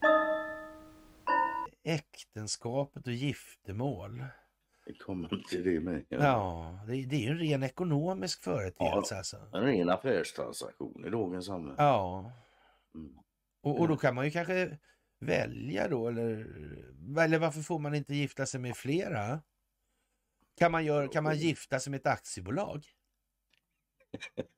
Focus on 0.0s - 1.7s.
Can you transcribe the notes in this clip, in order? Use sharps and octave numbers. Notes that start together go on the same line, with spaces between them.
D#4 D#5 D#6 E6
E4 C5 B5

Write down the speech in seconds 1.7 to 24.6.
äktenskapet och giftermål. Vi kommer till det med. Ja, det, det är ju en ren ekonomisk företeelse alltså. En ren affärstransaktion i dagens samhälle. Ja, Mm. Och, och då kan man ju kanske välja då, eller, eller varför får man inte gifta sig med flera? Kan man, göra, kan man gifta sig med ett aktiebolag?